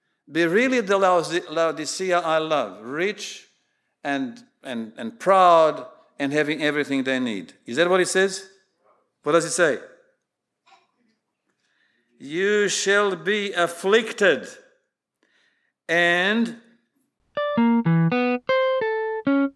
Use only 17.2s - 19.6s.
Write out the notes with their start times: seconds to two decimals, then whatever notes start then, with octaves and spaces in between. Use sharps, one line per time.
17.37 D5
17.57 A#3
17.86 E3
18.12 B3
18.49 C5
18.81 A4
19.27 C#4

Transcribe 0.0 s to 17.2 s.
be really the Laodicea I love, rich and, and, and proud and having everything they need. Is that what it says? What does it say? You shall be afflicted, and